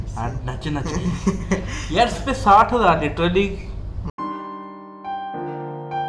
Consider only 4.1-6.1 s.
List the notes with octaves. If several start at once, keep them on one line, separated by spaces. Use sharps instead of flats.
D#3 G3 D4 C6
G5
D3 F3 A#3 D4
G5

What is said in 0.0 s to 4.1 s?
نچ نچ یار اس پہ ساٹھ ہزار لٹرلی